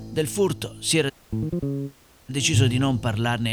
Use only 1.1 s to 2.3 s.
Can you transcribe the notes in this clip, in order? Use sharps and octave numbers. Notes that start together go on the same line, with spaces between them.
A2
D#3
F3
C#3